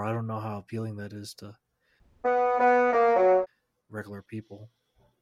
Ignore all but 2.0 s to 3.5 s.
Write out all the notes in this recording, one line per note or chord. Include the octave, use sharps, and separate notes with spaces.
B3
B3
A#3
F#3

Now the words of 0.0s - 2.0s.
I don't know how appealing that is to